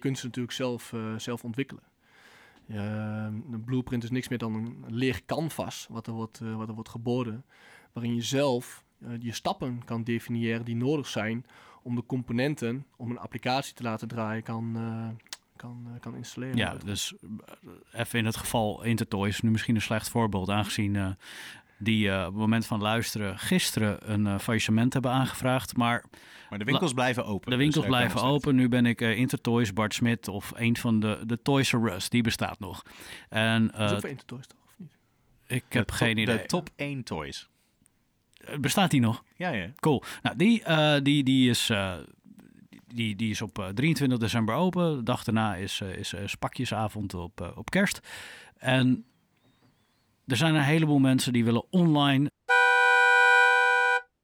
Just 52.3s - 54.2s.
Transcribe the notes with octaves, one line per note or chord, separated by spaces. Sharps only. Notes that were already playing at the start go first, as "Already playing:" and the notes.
B4 G5